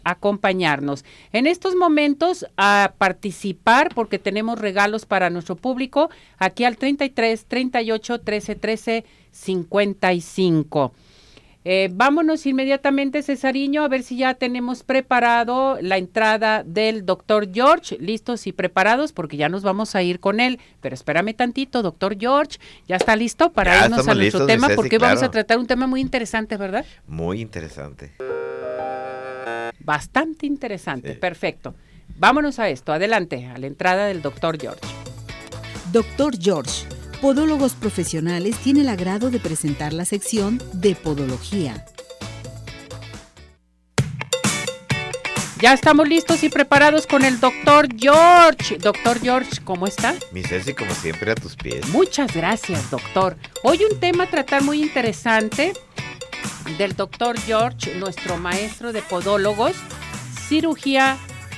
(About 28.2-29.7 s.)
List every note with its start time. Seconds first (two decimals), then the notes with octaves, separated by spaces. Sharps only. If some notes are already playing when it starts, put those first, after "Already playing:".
Already playing: C3 G4
28.29 A#4
28.62 D#5
28.79 G5
29.46 A#2